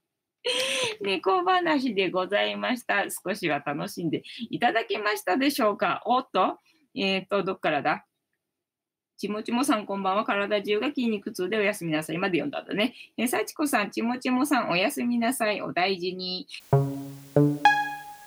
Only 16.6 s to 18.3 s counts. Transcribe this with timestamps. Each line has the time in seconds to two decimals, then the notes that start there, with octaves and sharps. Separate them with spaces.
16.73 C#3
17.36 D3
17.65 G#5